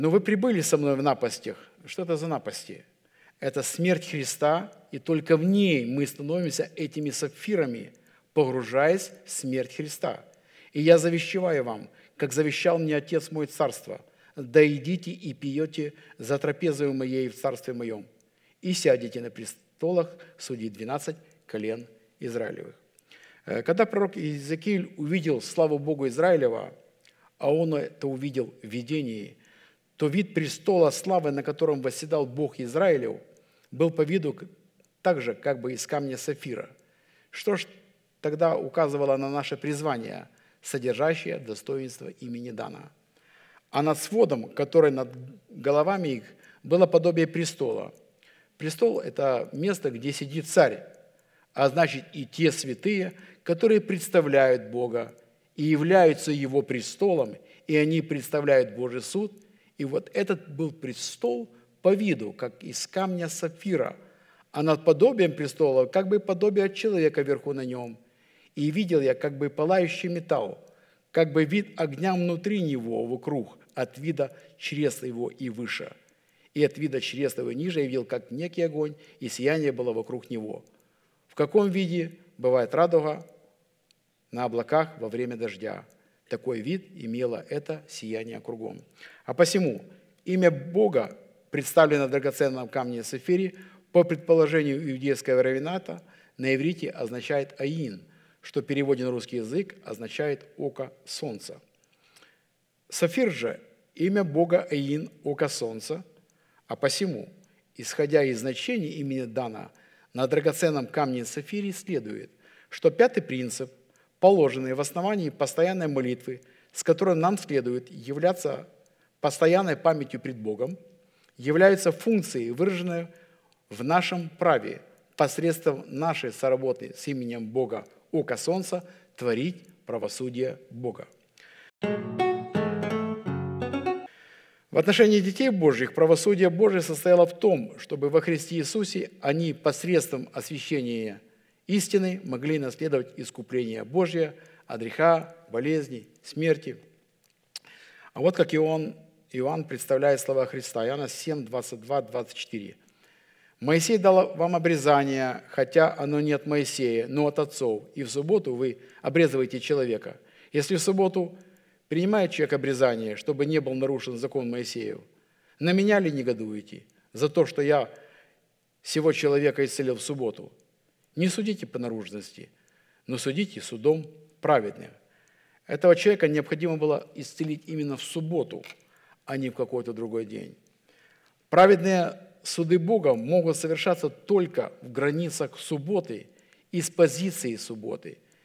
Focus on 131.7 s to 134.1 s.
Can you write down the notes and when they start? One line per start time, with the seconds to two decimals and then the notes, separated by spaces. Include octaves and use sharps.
131.84 B1 A2 F#3 G#3
132.20 F#4
132.55 G#2 E3 G#3 A3
132.83 G#3
132.90 A3
133.26 F#2 C#3 F#3
133.62 B3
133.73 C#4
133.86 F#4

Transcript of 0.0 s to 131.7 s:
«Но вы прибыли со мной в напастях». Что это за напасти? Это смерть Христа, и только в ней мы становимся этими сапфирами, погружаясь в смерть Христа. И я завещеваю вам, как завещал мне Отец мой царство, да идите и пьете за трапезою моей в царстве моем– и сядете на престолах судить 12 колен Израилевых». Э, когда пророк Иезекииль увидел славу Богу Израилева, а он это увидел в видении, то вид престола славы, на котором восседал Бог Израилев, был по виду так же, как бы из камня сафира. Что ж тогда указывало на наше призвание, содержащее достоинство имени Дана. А над сводом, который над головами их, было подобие престола– Престол– это место, где сидит царь, а значит и те святые, которые представляют Бога и являются Его престолом, и они представляют Божий суд. И вот этот был престол по виду, как из камня сапфира, а над подобием престола как бы подобие человека вверху на нем. И видел я как бы пылающий металл, как бы вид огня внутри него вокруг, от вида чресла его и выше– и от вида чресного ниже явил, как некий огонь, и сияние было вокруг него. В каком виде бывает радуга на облаках во время дождя? Такой вид имело это сияние кругом. А посему имя Бога, представлено в драгоценном камне Сафире, по предположению иудейского равината, на иврите означает «аин», что в переводе на русский язык означает «око солнца». Сафир же– имя Бога Аин, око солнца– а посему, исходя из значения имени Дана на драгоценном камне сафире, следует, что пятый принцип, положенный в основании постоянной молитвы, с которой нам следует являться постоянной памятью пред Богом, являются функцией, выраженной в нашем праве посредством нашей соработы с именем Бога Ока Солнца творить правосудие Бога.